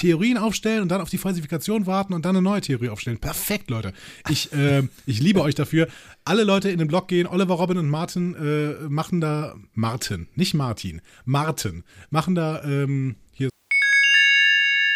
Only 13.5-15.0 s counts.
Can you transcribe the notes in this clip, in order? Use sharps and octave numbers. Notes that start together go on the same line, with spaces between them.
C#7
G#6
C#7
F7
A6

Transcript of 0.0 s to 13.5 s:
Theorien aufstellen und dann auf die Falsifikation warten und dann eine neue Theorie aufstellen. Perfekt, Leute. Ich, äh, ich liebe euch dafür. Alle Leute in den Blog gehen. Oliver, Robin und Martin äh, machen da, Martin, nicht Martin, Martin, machen da ähm, hier